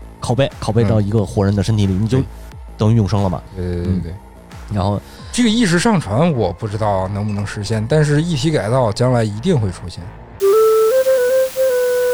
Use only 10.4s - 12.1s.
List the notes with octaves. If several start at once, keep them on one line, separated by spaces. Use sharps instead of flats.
G4
A4
C5
C5
B4
C5
C5
B4